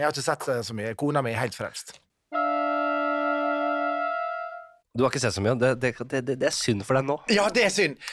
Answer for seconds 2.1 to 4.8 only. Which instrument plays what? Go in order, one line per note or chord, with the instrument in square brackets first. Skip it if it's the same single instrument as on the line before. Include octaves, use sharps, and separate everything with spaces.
[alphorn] D4 [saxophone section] E5 F5